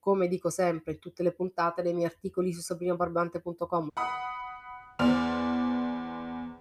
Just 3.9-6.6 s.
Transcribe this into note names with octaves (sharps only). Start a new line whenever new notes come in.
F#5 B5 D#6
E2 C5 D5 F6 F7